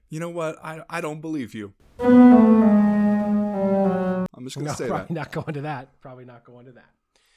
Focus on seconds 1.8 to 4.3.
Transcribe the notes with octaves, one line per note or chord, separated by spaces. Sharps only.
B3
A3
G#3
G#3
G3
F#3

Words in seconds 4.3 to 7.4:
I'm just gonna No, say probably that. not going to that. Probably not going to that.